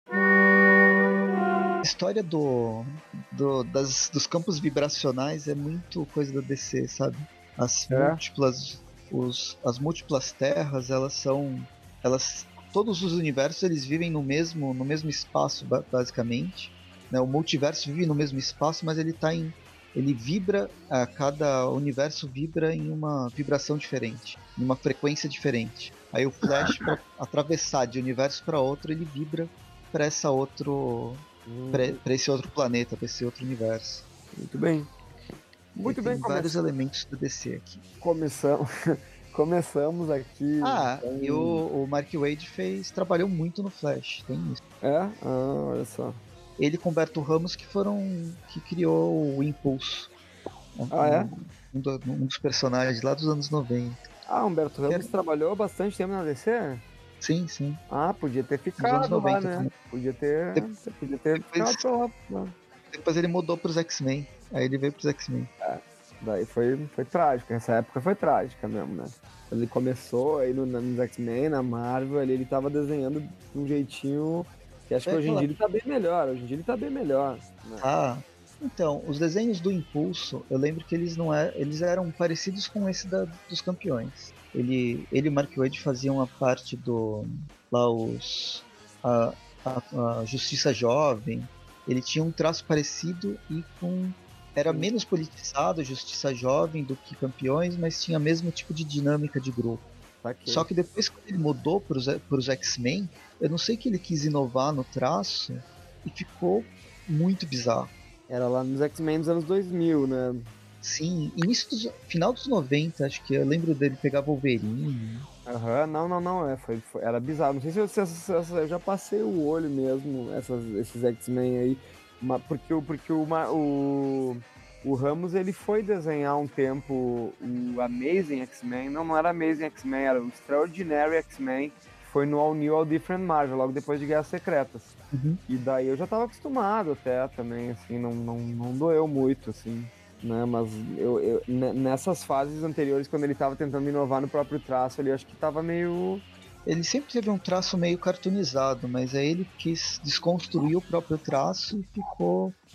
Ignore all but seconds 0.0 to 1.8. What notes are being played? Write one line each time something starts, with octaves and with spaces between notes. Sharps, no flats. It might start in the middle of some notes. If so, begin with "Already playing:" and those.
G3 F#4 B4 D5
F4 F#4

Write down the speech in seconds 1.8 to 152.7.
história do, do das, dos campos vibracionais é muito coisa da DC, sabe? As é. múltiplas os, as múltiplas terras, elas são elas todos os universos eles vivem no mesmo no mesmo espaço basicamente né? o multiverso vive no mesmo espaço mas ele tá em ele vibra a cada universo vibra em uma vibração diferente em uma frequência diferente aí o Flash para atravessar de universo para outro ele vibra para essa outro hum. para esse outro planeta para esse outro universo muito bem muito tem bem vários elementos do DC aqui começamos Começamos aqui. Ah, então... e o, o, Mark Wade fez. trabalhou muito no Flash, tem isso. É? Ah, olha só. Ele com Berto Ramos que foram. que criou o Impulso. Ah, um, é? Um, do, um, dos personagens lá dos anos 90. Ah, Humberto Ramos Era... trabalhou bastante tempo na DC? Sim, sim. Ah, podia ter ficado 90, lá, né? Também. Podia ter. De... Podia ter depois, ficado lá. Depois ele mudou pros X-Men. Aí ele veio pros X-Men. É. Daí foi, foi trágico, essa época foi trágica mesmo, né? Ele começou aí no, nos X-Men, na Marvel, ele, ele tava desenhando de um jeitinho que acho é, que hoje em dia ele tá bem melhor, hoje em dia ele tá bem melhor. Né? Ah, então, os desenhos do Impulso, eu lembro que eles não é, eles eram parecidos com esse da, dos campeões. Ele, ele e o Mark Wade faziam a parte do lá os a, a, a Justiça Jovem. Ele tinha um traço parecido e com era menos politizado, Justiça Jovem, do que Campeões, mas tinha o mesmo tipo de dinâmica de grupo. Okay. Só que depois que ele mudou para os X-Men, eu não sei que ele quis inovar no traço e ficou muito bizarro. Era lá nos X-Men dos anos 2000, né? Sim, início dos, final dos 90, acho que eu lembro dele pegar Wolverine. Aham, uhum, não, não, não, é, foi, foi, era bizarro. Não sei se eu, se, se, eu já passei o olho mesmo, essas, esses X-Men aí. Porque, porque o, o, o Ramos ele foi desenhar um tempo o Amazing X-Men, não, não era Amazing X-Men, era o Extraordinary X-Men, foi no All New All Different Marvel, logo depois de Guerras Secretas. Uhum. E daí eu já tava acostumado até também, assim, não, não, não doeu muito, assim. Né, mas eu, eu, nessas fases anteriores, quando ele estava tentando inovar no próprio traço, ele acho que estava meio ele sempre teve um traço meio cartoonizado, mas aí ele quis desconstruir o próprio traço e ficou